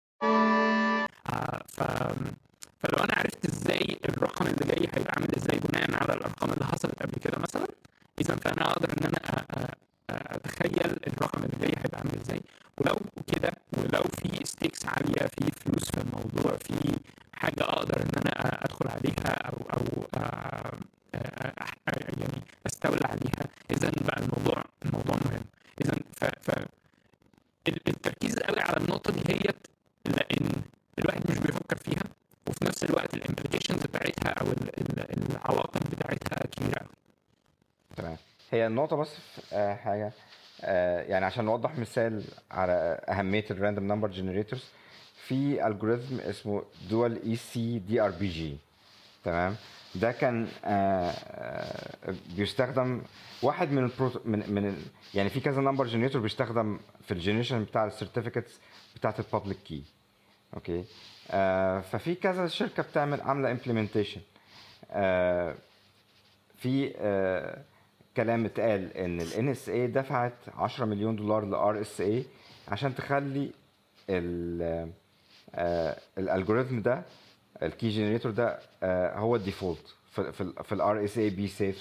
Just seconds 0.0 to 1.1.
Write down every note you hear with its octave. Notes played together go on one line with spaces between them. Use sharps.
A3 D5 A5 B5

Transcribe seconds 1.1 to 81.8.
آه، ف فلو أنا عرفت إزاي الرقم اللي جاي هيبقى عامل إزاي بناء على الأرقام اللي حصلت قبل كده مثلا اذا فأنا أقدر إن أنا أتخيل الرقم اللي جاي هيبقى عامل إزاي. ولو كده ولو في stakes عالية في الموضوع في حاجة أقدر ان أنا ادخل عليها أو أو آه، آه، آه، يعني استولى عليها اذا بقى الموضوع الموضوع مهم اذا ف, ف ال- التركيز قوي على النقطه دي هي لأن الواحد مش بيفكر فيها وفي نفس الوقت ال implications بتاعتها أو ال- ال- العواقب بتاعتها كبيره قوي تمام النقطة بس في آه، حاجة آه، يعني عشان نوضح مثال على أهمية ال random number generators في algorithm اسمه دول اي سي دي ار بي جي تمام؟ ده كان آه، بيستخدم واحد من البروت من من يعني في كذا number generator بيستخدم في ال generation بتاع ال certificates بتاعت ال public key أوكي؟ آه ففي كذا شركة بتعمل عاملة implementation آه في آه كلام اتقال إن ال NSA دفعت 10 مليون دولار ل RSA عشان تخلي ال ال algorithm ده ال key generator ده آه هو ال default في في ال في ال RSA BSAFE